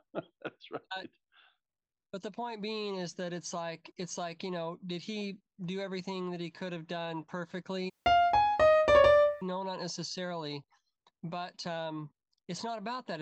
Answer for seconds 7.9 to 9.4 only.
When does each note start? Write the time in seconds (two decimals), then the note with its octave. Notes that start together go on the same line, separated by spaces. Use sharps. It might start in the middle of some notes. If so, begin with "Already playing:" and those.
8.06 F5
8.33 G#5
8.59 D#5
8.88 D5
8.95 C#5
9.04 D5